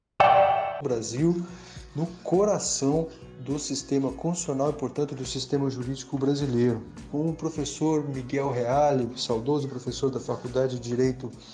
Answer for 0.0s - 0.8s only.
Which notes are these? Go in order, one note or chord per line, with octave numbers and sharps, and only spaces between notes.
D5 E5 F#5 G5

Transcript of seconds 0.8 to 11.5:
Brasil no coração do sistema constitucional e, portanto, do sistema jurídico brasileiro. Com o professor Miguel Reale, saudoso professor da Faculdade de Direito